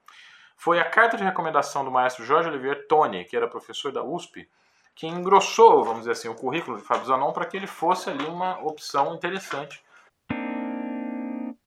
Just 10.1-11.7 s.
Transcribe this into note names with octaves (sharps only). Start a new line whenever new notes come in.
A#3 C4 D4 D#4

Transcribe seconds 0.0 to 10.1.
Foi a carta de recomendação do maestro Jorge Olivier Tony, que era professor da USP, que engrossou, vamos dizer assim, o currículo de Fábio Zanon para que ele fosse ali uma opção interessante